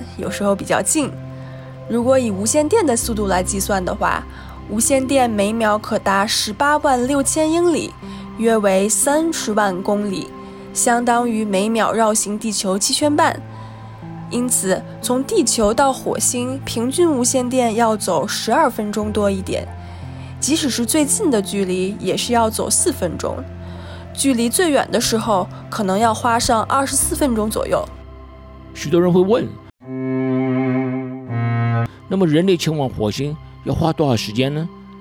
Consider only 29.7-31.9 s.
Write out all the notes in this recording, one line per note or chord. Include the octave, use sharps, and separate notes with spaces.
C3
A#2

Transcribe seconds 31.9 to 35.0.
那么人类前往火星要花多少时间呢？